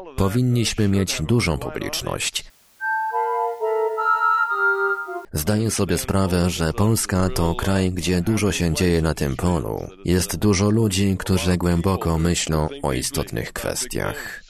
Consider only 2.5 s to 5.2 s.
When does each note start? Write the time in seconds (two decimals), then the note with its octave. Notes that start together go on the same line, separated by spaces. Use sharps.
2.81 A5 G6
3.12 A#4 F5 A5 B5
3.61 A4 A#4 E5 A#5
3.96 A5 A#5 E6 F6
4.49 G4 A#5 D#6 F6
5.06 F4 F#4 F5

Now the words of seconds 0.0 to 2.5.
Powinniśmy mieć dużą publiczność.